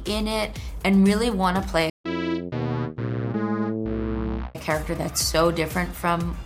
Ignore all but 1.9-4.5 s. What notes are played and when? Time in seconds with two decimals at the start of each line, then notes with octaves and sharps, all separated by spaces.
2.05 F2 E4
2.52 D#2 B2
2.98 C2 A#2
3.34 A2 G#3
3.85 B1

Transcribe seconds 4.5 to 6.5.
a character that's so different from